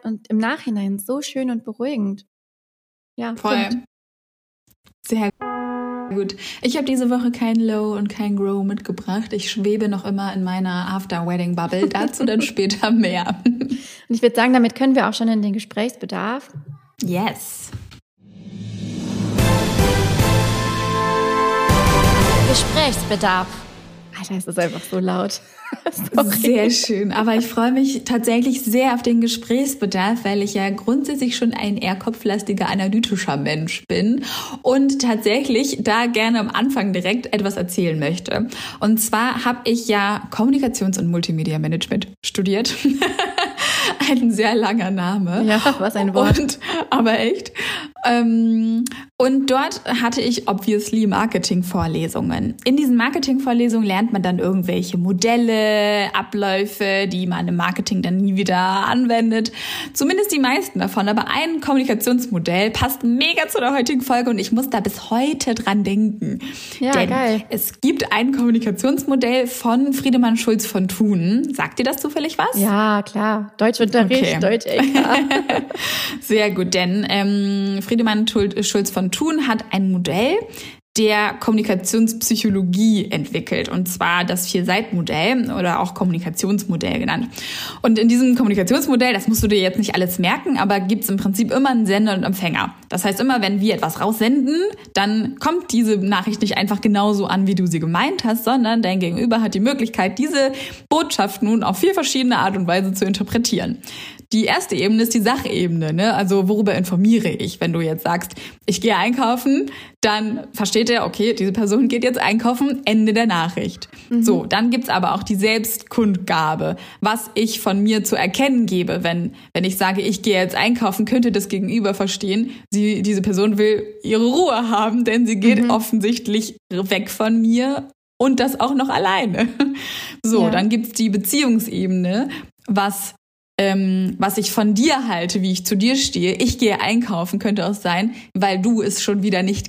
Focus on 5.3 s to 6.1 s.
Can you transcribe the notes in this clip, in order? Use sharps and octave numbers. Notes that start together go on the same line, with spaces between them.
B3 G#4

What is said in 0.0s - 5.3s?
und im Nachhinein so schön und beruhigend. Ja, voll. Stimmt. Sehr